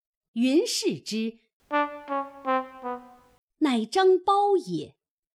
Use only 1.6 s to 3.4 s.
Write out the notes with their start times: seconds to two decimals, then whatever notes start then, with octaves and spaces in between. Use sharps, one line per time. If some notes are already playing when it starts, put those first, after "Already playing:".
1.72 D4
2.09 C#4
2.46 C4
2.83 B3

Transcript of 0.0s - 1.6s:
云视之，